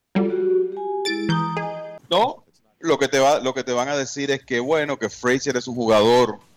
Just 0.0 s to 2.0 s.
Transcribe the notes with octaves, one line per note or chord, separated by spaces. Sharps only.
F#3 G3 F4 A4
F#4 G4
G4 G#5
G#3 E4 G#4 A6 D7
E3 A#5 D#6 G6
G#4 D#5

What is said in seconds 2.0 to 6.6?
No, lo que te va, lo que te van a decir es que bueno, que Frazier es un jugador